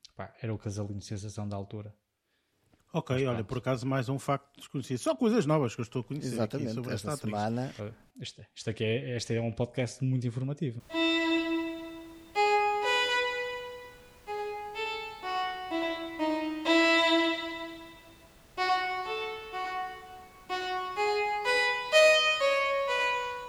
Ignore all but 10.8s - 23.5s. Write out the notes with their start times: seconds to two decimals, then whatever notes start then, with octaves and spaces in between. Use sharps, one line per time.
10.92 E4
12.36 G#4
12.84 B4
14.27 G#4
14.75 A4
15.23 F#4
15.71 E4
16.19 D#4
16.66 E4
18.58 F#4
19.06 A4
19.53 F#4
20.50 F#4
20.97 G#4
21.46 B4
21.93 D#5
22.41 C#5
22.88 B4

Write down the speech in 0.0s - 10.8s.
pá, era o casalinho de sensação da altura. Ok, Mas, olha, por acaso mais um facto desconhecido. Só coisas novas que eu estou a conhecer Exatamente, sobre esta, esta semana. Este, este, aqui é, este é um podcast muito informativo.